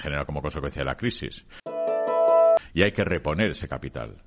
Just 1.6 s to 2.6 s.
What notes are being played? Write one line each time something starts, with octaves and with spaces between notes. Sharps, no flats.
A3 D4 B4 E5
A4 D5
B4 E5
B4 E5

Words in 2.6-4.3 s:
Y hay que reponer ese capital.